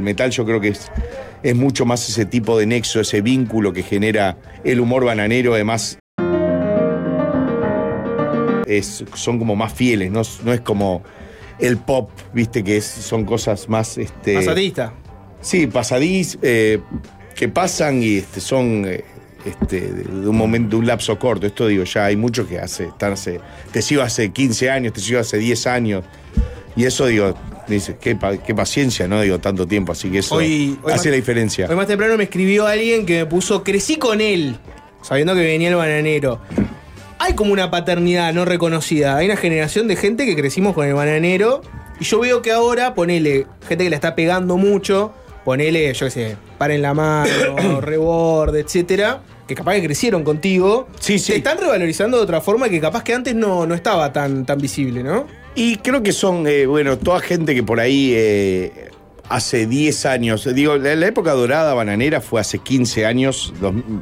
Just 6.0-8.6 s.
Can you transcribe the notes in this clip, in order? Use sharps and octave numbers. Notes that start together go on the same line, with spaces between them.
F2 F4
D#4
D#3 C4
G#3
F2 A#3
C4
D#3 C4
D4
G1 C4
A#3
G1 G#3
A#3
G1
A#3
D3 D4
A#3
G3 A#3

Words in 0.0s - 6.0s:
metal, yo creo que es, es mucho más ese tipo de nexo, ese vínculo que genera el humor bananero, además